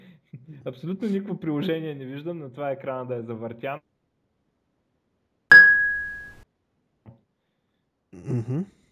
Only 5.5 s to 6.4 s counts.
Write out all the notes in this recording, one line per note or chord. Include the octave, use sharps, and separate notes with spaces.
G#6